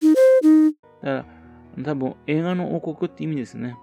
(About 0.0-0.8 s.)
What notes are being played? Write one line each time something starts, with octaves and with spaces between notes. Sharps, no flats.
D#4
C5
D#4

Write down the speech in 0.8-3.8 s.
だから、多分映画の王国って意味ですね。